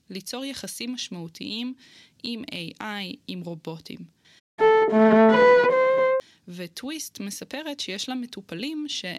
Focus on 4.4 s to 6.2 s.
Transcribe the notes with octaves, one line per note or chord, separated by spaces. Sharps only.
A4
A3
B4
C5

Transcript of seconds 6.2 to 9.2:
וטוויסט מספרת שיש לה מטופלים ש,